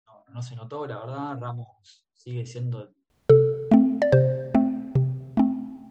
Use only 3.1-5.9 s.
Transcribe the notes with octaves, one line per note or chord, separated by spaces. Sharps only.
C3 A4
A3 C4
D5
C3 C5
A3 C4
C3
A3 C4